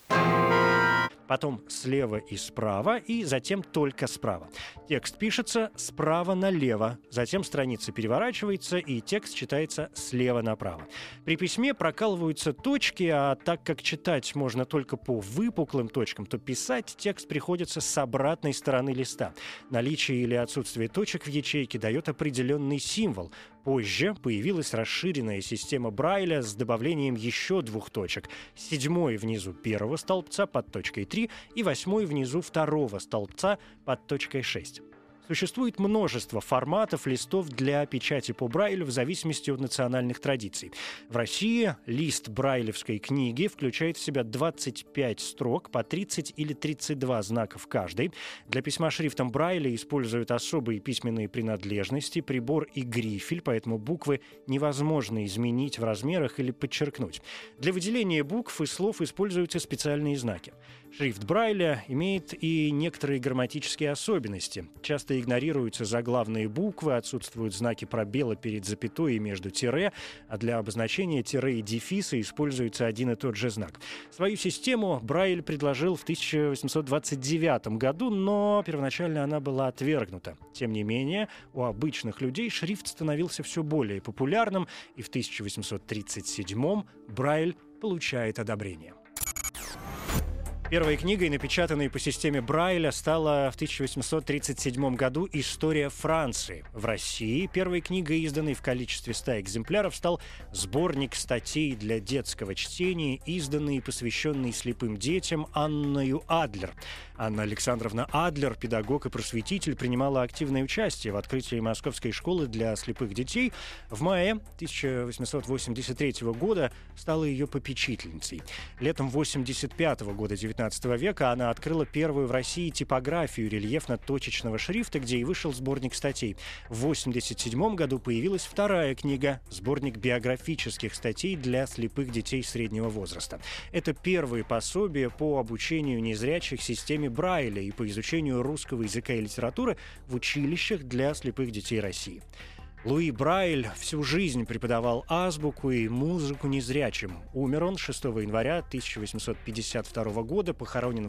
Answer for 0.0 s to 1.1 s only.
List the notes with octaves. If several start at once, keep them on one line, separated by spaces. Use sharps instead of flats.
E2 A#2 F3 G#3 C4 C5
A#4 B5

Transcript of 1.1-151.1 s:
потом слева и справа, и затем только справа. Текст пишется справа налево, затем страница переворачивается, и текст читается слева направо. При письме прокалываются точки, а так как читать можно только по выпуклым точкам, то писать текст приходится с обратной стороны листа. Наличие или отсутствие точек в ячейке дает определенный символ. Позже появилась расширенная система Брайля с добавлением еще двух точек. Седьмой внизу первого столбца под точкой 3 и восьмой внизу второго столбца под точкой 6. Существует множество форматов листов для печати по Брайлю в зависимости от национальных традиций. В России лист брайлевской книги включает в себя 25 строк по 30 или 32 знака в каждой. Для письма шрифтом Брайля используют особые письменные принадлежности, прибор и грифель, поэтому буквы невозможно изменить в размерах или подчеркнуть. Для выделения букв и слов используются специальные знаки. Шрифт Брайля имеет и некоторые грамматические особенности. Часто игнорируются заглавные буквы, отсутствуют знаки пробела перед запятой и между тире, а для обозначения тире и дефиса используется один и тот же знак. Свою систему Брайль предложил в 1829 году, но первоначально она была отвергнута. Тем не менее, у обычных людей шрифт становился все более популярным, и в 1837 Брайль получает одобрение. Первой книгой, напечатанной по системе Брайля, стала в 1837 году «История Франции». В России первой книгой, изданной в количестве 100 экземпляров, стал сборник статей для детского чтения, изданный и посвященный слепым детям Анною Адлер. Анна Александровна Адлер, педагог и просветитель, принимала активное участие в открытии Московской школы для слепых детей. В мае 1883 года стала ее попечительницей. Летом 85 года 19 XIX века она открыла первую в России типографию рельефно-точечного шрифта, где и вышел сборник статей. В 1987 году появилась вторая книга– сборник биографических статей для слепых детей среднего возраста. Это первые пособия по обучению незрячих системе Брайля и по изучению русского языка и литературы в училищах для слепых детей России. Луи Брайль всю жизнь преподавал азбуку и музыку незрячим. Умер он 6 января 1852 года, похоронен